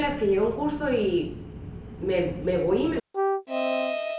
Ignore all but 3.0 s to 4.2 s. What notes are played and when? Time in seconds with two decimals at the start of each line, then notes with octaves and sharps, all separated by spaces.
3.16 G4
3.49 C4 D#5 E5